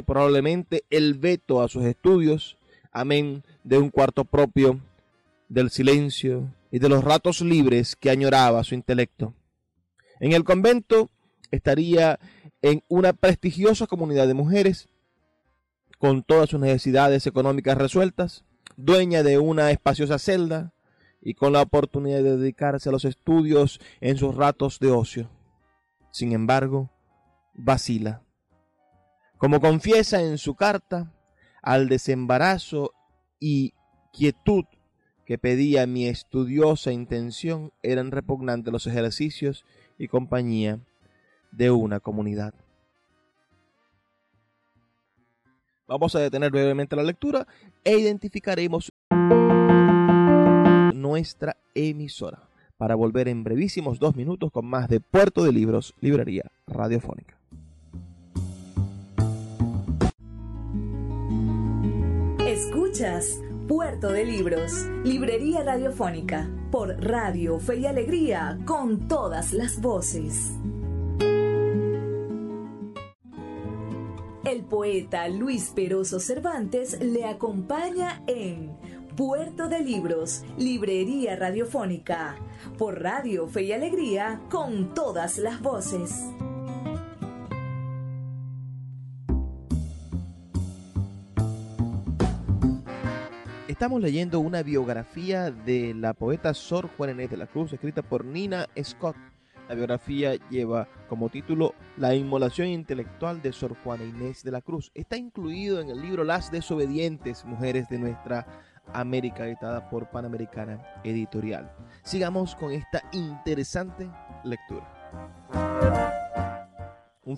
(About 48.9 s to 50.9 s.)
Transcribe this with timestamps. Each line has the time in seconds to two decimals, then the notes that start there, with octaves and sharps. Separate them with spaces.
49.11 F3
49.31 A#3
49.49 F3
49.69 F3
49.88 F3
50.08 F3
50.27 D4
50.46 F3
50.65 F3